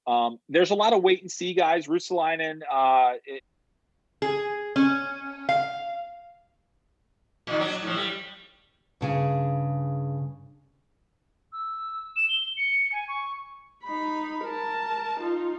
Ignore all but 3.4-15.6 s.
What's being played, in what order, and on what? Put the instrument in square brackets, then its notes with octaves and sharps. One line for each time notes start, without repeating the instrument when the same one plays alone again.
[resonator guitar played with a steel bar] G#4
C#4
F5
[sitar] A#2 D#3
F#3 D4
A2 F3
G3
[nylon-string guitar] G2 C#3 G#4
[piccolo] E6
E7
G7
C#7
G#5
C#6
[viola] D#4 B5
A#4 A5
D#4 F4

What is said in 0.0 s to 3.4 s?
Um, there's a lot of wait and see guys, Ruotsalainen, uh,